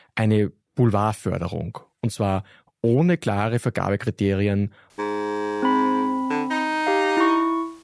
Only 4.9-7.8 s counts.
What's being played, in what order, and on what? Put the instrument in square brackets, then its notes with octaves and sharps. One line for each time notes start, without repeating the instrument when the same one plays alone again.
[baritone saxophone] G#2
[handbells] C4 B5
[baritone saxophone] D3
D#4
[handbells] G4 F5
E4 C#6